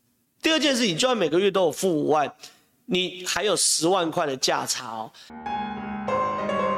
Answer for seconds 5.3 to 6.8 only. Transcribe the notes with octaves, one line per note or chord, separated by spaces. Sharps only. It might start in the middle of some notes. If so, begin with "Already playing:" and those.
Already playing: D#2
C#2 G#5
C#2
G#1 C5
G3 D#5
C#5
C5